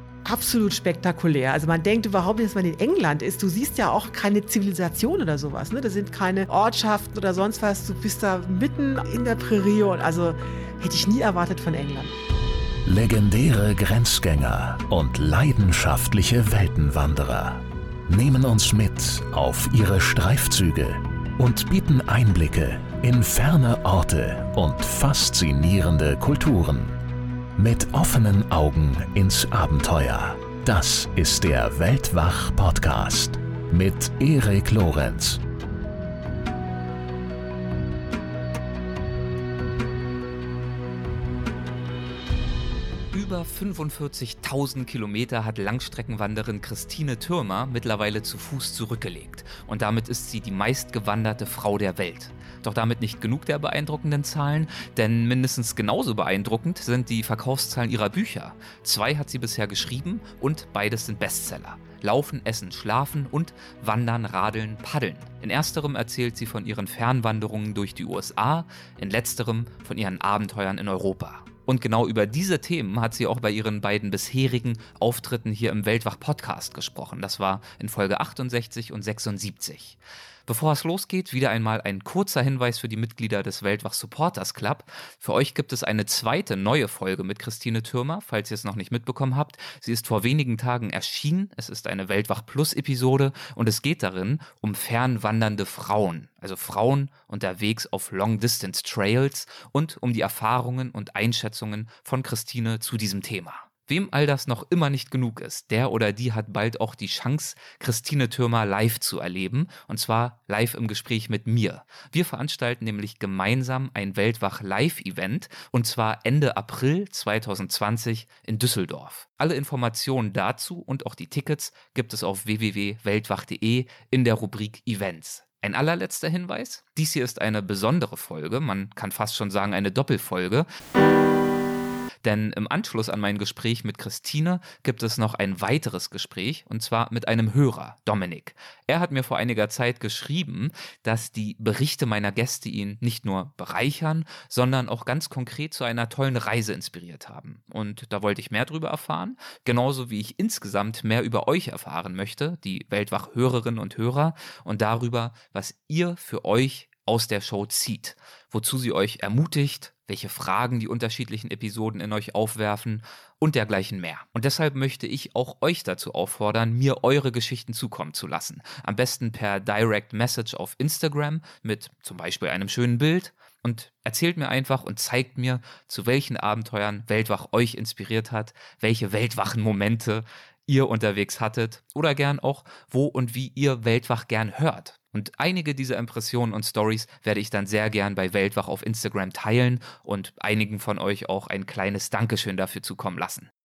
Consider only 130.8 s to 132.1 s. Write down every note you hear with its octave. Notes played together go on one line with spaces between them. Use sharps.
D#3 G3 B3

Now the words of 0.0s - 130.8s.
Absolut spektakulär. Also man denkt überhaupt nicht, dass man in England ist. Du siehst ja auch keine Zivilisation oder sowas. Ne? Da sind keine Ortschaften oder sonst was. Du bist da mitten in der Prärie und also hätte ich nie erwartet von England. Legendäre Grenzgänger und leidenschaftliche Weltenwanderer nehmen uns mit auf ihre Streifzüge und bieten Einblicke in ferne Orte und faszinierende Kulturen. Mit offenen Augen ins Abenteuer. Das ist der Weltwach-Podcast mit Erik Lorenz. Über 45.000 Kilometer hat Langstreckenwanderin Christine Türmer mittlerweile zu Fuß zurückgelegt. Und damit ist sie die meistgewanderte Frau der Welt. Doch damit nicht genug der beeindruckenden Zahlen, denn mindestens genauso beeindruckend sind die Verkaufszahlen ihrer Bücher. Zwei hat sie bisher geschrieben und beides sind Bestseller. Laufen, Essen, Schlafen und Wandern, Radeln, Paddeln. In ersterem erzählt sie von ihren Fernwanderungen durch die USA, in letzterem von ihren Abenteuern in Europa. Und genau über diese Themen hat sie auch bei ihren beiden bisherigen Auftritten hier im Weltwach-Podcast gesprochen. Das war in Folge 68 und 76. Bevor es losgeht, wieder einmal ein kurzer Hinweis für die Mitglieder des Weltwach Supporters Club. Für euch gibt es eine zweite neue Folge mit Christine Türmer, falls ihr es noch nicht mitbekommen habt. Sie ist vor wenigen Tagen erschienen. Es ist eine Weltwach Plus Episode und es geht darin um fernwandernde Frauen, also Frauen unterwegs auf Long Distance Trails und um die Erfahrungen und Einschätzungen von Christine zu diesem Thema. Wem all das noch immer nicht genug ist, der oder die hat bald auch die Chance, Christine Türmer live zu erleben, und zwar live im Gespräch mit mir. Wir veranstalten nämlich gemeinsam ein Weltwach Live-Event, und zwar Ende April 2020 in Düsseldorf. Alle Informationen dazu und auch die Tickets gibt es auf www.weltwach.de in der Rubrik Events. Ein allerletzter Hinweis. Dies hier ist eine besondere Folge, man kann fast schon sagen eine Doppelfolge,